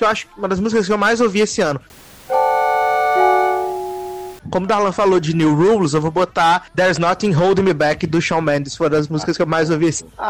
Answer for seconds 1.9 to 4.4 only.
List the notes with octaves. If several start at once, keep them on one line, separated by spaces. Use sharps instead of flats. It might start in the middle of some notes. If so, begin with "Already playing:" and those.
A4 C5 D5 F#5 G5 A5
F#4 F5 G#5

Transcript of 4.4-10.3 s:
Como o Darlan falou de New Rules, eu vou botar There's Nothing Holding Me Back do Shawn Mendes, foi uma das músicas que eu mais ouvi esse ano.